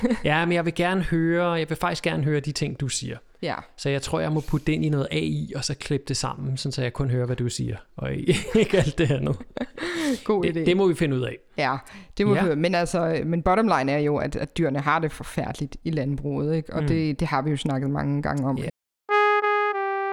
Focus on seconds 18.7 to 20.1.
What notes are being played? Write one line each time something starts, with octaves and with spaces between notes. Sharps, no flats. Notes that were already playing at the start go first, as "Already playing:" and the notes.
G#4
G#4
G4